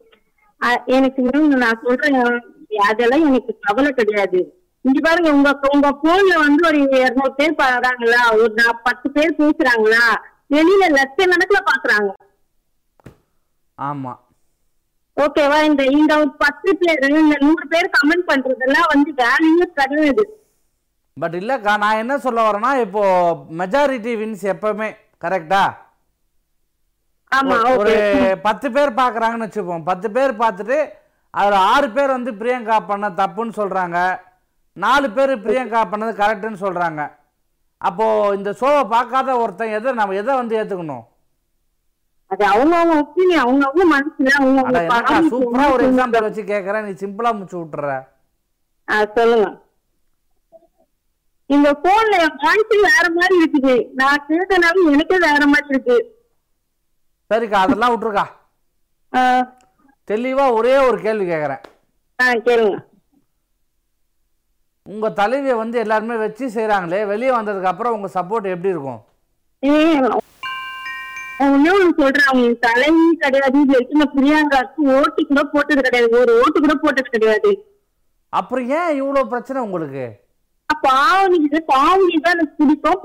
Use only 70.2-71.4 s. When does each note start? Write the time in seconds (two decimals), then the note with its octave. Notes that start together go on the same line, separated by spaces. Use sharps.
70.43 C6 G6 D7 F7
70.86 A#6 D7
71.16 D7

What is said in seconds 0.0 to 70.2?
எனக்கு இன்னும் நான் சொல்றேன். அதெல்லாம் எனக்கு கவலை கிடையாது. இங்க பாருங்க உங்க உங்க போன்ல வந்து ஒரு இருநூறு பேர் பாக்குறாங்களா? ஒரு பத்து பேர் பேசுறாங்களா? வெளியில லட்சக்கணக்குல பாக்குறாங்க. ஆமா. ஓகேவா இந்த இந்த பத்து பேர் இந்த நூறு பேர் கமெண்ட் பண்றதெல்லாம் வந்து வேலையே கிடையாது. பட் இல்லக்கா நான் என்ன சொல்ல வரேன்னா இப்போ மெஜாரிட்டி வின்ஸ் எப்பவுமே கரெக்டா ஒரு பத்து பேர் பார்க்குறாங்கன்னு வச்சுப்போம். பத்து பேர் பார்த்துட்டு அதில் ஆறு பேர் வந்து பிரியங்கா பண்ண தப்புன்னு சொல்கிறாங்க நாலு பேர் பிரியங்கா பண்ணது கரெக்டுன்னு சொல்கிறாங்க அப்போது இந்த ஷோவை பார்க்காத ஒருத்தன் எதை நம்ம எதை வந்து ஏற்றுக்கணும் அது அவங்க அவங்க ஒப்பீனியன் அவங்க அவங்க மனசுல அவங்க அட அவங்க எனக்கா பாதி சூப்பராக ஒரு. எக்ஸாம்பிள் வச்சு கேட்குறேன் நீ சிம்பிளாக முடிச்சு விட்டுற. சொல்லுங்க. இந்த போன்ல என் வாய்ஸ் வேற மாதிரி இருக்குது. நான் கேட்டனாலும் எனக்கே வேற மாதிரி இருக்கு. சரிக்கா அதெல்லாம் விட்டுருக்கா. ஆ, தெளிவாக ஒரே ஒரு கேள்வி கேட்குறேன் கேளுங்க. உங்கள் தலைவியை வந்து எல்லாருமே வச்சு செய்கிறாங்களே வெளியே வந்ததுக்கு அப்புறம் உங்கள் சப்போர்ட் எப்படி இருக்கும்?